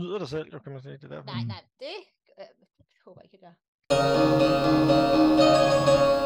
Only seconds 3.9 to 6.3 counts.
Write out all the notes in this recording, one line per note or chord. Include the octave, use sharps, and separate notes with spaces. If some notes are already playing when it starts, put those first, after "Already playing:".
C#3 A#4
D#2
C#3
D#2
C#3
D#2
C#3 D#5
C#5
D#2
C#5
C#3 C#5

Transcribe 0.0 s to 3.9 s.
snyder dig selv, jo, kan man sige. Det er derfor. Nej, nej, det øh, håber jeg ikke, jeg gør.